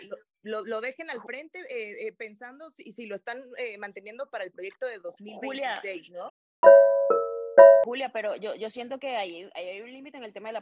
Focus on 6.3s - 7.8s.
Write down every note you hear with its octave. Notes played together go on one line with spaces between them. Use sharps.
C#5 E5 B5
A#4
C#5 E5 B5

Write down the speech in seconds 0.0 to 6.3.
lo, lo, dejen al frente eh, eh, pensando si, si lo están manteniendo para el proyecto de 2026, Julia, ¿no?